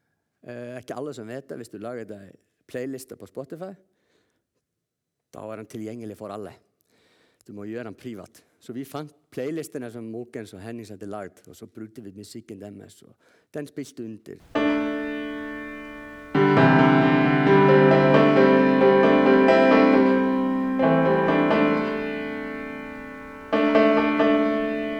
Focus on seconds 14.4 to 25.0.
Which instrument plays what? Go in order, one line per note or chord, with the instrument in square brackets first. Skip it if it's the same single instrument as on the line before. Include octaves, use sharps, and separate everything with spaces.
[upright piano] A3 D4
D3 G3
C3 E3
D3
D3
D3
D3 G3
G3 C4
C4 E4
A3 D4
G3 C4
G3 C4
A3 D4
G3 C4
C4 E4
A3 D4
G3 C4
C4
E3 A3
G3 C4
A3 D4
A3 D4
A3 D4
A3 D4
A3 D4
A3 D4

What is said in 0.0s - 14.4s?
Eh, ikke alle som vet det. Hvis du lager deg playlister på Spotify, da var den tilgjengelig for alle. Du må gjøre den privat. Så vi fant playlistene som Mokens og Hennings hadde lagd, og så brukte vi musikken deres. og Den spilte under.